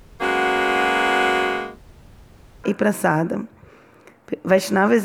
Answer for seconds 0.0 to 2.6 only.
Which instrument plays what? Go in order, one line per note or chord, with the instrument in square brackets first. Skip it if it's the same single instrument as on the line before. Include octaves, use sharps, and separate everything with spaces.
[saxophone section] F#3 G#3 A#3 B3 C#4 F#4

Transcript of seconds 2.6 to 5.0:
e Prasada. Vaishnavas